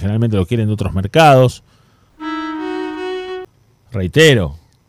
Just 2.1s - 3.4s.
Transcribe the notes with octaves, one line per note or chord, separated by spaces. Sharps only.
D#4 E4
F#4
F#4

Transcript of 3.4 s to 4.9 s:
Reitero,